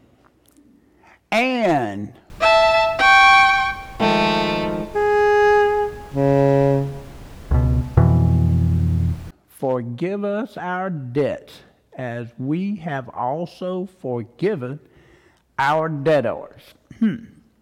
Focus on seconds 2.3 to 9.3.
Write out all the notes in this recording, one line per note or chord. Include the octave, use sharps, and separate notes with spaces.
E5 A5
G5 C#6
D#3 F3 G#3 A3
G#4
C#3
C#2 B2
F2 B2 E3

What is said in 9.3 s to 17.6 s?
forgive us our debts as we have also forgiven our debtors. Hmm.